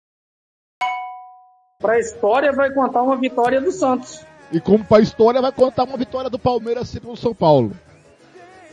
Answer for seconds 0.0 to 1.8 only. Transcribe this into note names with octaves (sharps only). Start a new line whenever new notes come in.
F#5 B5 C#7